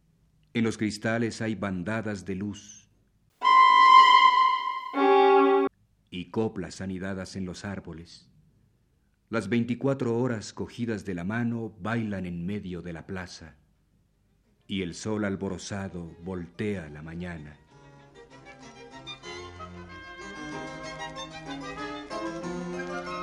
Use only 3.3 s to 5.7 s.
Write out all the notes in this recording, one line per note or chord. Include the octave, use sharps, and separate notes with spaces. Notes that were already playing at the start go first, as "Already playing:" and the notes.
B5 C6
C#4 G4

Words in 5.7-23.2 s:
y coplas anidadas en los árboles. Las veinticuatro horas cogidas de la mano bailan en medio de la plaza y el sol alborozado voltea la mañana.